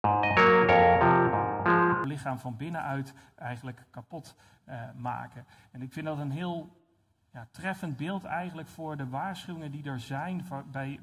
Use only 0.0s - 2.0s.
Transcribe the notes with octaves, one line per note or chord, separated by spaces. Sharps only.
G#2
D#5
F#3 A#3 A#4 C#5
F2 A#4 C#5
C3 F3
G#2
F3 G#3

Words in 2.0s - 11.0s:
lichaam van binnenuit eigenlijk kapot eh, maken. En ik vind dat een heel ja, treffend beeld eigenlijk voor de waarschuwingen die er zijn bij,